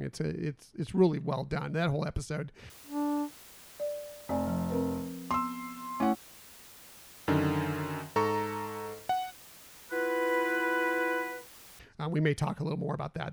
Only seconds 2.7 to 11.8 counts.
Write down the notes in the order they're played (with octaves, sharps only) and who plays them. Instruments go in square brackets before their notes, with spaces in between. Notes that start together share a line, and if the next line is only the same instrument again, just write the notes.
[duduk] D4
[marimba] D5
[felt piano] F1 [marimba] C4 D5 G#5
[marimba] F3
C4 A#4 B4
[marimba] B3 [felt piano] C6 E6
[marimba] A3 E4 [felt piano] C#4 F#5
[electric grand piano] F#2 D3 D#3
G#2 A4 A#5 C#6
F#5
[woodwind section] B3 E4 F4 B4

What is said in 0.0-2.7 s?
It's a it's it's really well done. That whole episode.